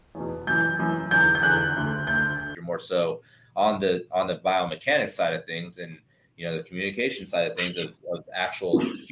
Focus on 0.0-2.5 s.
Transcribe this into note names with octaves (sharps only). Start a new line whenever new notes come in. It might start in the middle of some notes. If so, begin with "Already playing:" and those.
E2 B2
F#2 E3 G6
F#2 E3
E2 D3 G6
G6
E2 D3 F#6
D2 D3
D2 D3 G6